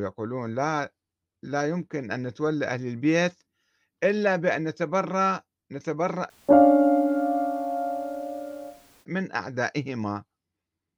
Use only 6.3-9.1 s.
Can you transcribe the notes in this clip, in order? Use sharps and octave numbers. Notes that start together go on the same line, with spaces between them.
C#4 D4 F5